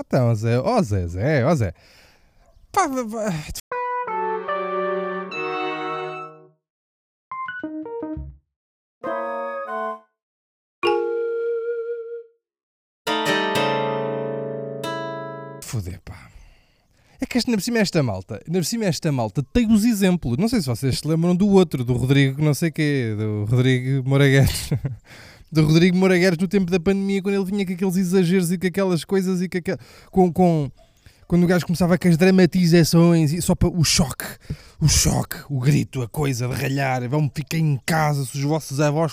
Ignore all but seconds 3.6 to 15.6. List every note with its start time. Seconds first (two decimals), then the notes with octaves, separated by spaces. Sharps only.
3.71 B4
4.07 F#3 G4 A4
4.48 D5
5.31 D#3 F#4 F#5 E6
7.31 C6
7.48 F#6
7.64 D#4
7.86 A#4
8.03 D#4
8.17 C#2
9.04 A#3 E4 C5 C#5 D#6
9.67 A3 F#5 C6
10.83 F4 G#4 A#4 G#5
13.07 A3 D#4 D5 F5 B5
13.25 G3 D#4 G4 A4 D5 D#5
13.55 C#3 G3 A3 D#4 C5
14.84 E4